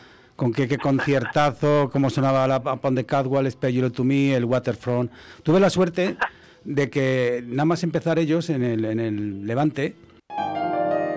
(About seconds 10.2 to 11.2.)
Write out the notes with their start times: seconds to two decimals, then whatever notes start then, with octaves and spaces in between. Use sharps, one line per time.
10.30 G#5
10.38 G#1 G5
10.55 F5
10.61 F3
10.73 D5
10.85 G#1
10.91 D#5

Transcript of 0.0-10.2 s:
con qué, qué conciertazo, cómo sonaba la Upon the Catwalk, Spare You to Me, el Waterfront. Tuve la suerte de que nada más empezar ellos en el, en el Levante,